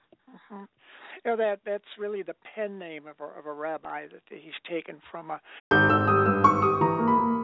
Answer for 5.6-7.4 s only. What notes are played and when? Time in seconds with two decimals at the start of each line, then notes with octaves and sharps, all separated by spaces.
5.71 G#1 G6
5.89 G#1 E6
6.07 G3 D#6
6.26 G2 E6
6.44 G#1 C#6
6.62 G3 D#6
6.81 E3 A#5
6.99 A#3
7.08 B5
7.17 A#3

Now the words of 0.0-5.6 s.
Mhm. You know that that's really the pen name of a, of a rabbi that he's taken from a